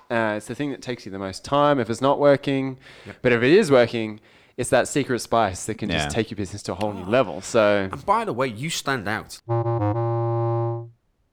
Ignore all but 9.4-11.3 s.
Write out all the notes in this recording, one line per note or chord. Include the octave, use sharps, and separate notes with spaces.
A#2
A#2
G#2
A#2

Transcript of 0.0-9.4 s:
Uh, it's the thing that takes you the most time if it's not working. Yep. But if it is working, it's that secret spice that can Yeah. just take your business to a whole new level. So And by the way, you stand out.